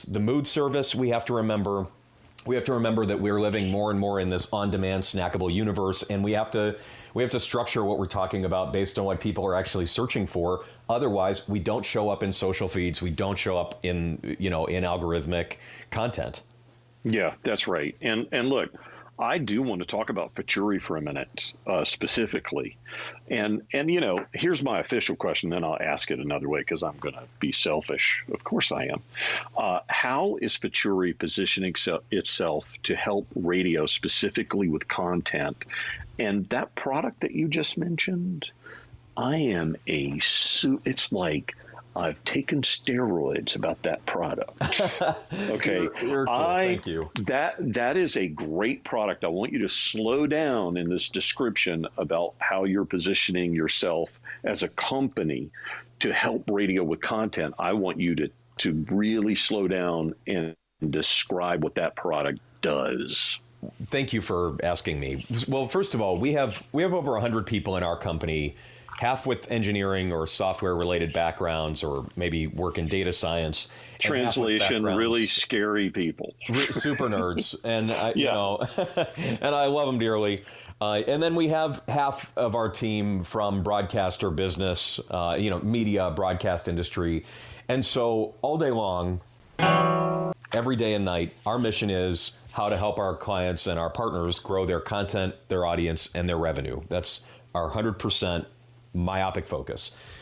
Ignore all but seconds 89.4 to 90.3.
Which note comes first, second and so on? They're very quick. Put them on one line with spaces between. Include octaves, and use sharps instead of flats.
E3 F#3 G3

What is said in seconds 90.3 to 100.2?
every day and night, our mission is how to help our clients and our partners grow their content, their audience, and their revenue. That's our hundred percent myopic focus.